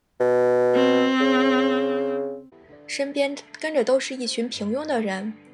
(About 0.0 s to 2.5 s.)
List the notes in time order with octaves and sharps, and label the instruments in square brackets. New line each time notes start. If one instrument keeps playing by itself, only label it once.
[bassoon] B2
[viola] C4
[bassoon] C#3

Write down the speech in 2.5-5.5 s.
身边跟着都是一群平庸的人。